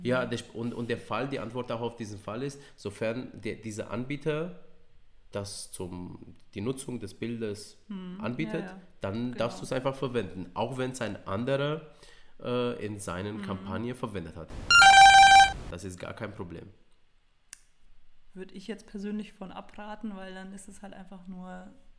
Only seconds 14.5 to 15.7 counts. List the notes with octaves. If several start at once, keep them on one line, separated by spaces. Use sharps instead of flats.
F6
G5
G5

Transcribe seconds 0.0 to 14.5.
Ja, der, und, und der Fall, die Antwort auch auf diesen Fall ist, sofern der, dieser Anbieter das zum die Nutzung des Bildes anbietet, ja, ja. dann Genau. darfst du es einfach verwenden, auch wenn es ein anderer äh, in seinen Kampagne verwendet hat.